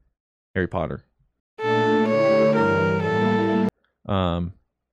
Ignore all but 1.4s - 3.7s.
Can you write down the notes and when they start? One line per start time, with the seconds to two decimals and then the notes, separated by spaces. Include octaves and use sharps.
1.61 A#2 A3 D4 A4
2.08 D3 A3 E4 G4 C#5
2.56 G2 E3 G3 A#4
3.03 A2 G3 A#3 E4 A4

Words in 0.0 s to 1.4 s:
Harry Potter.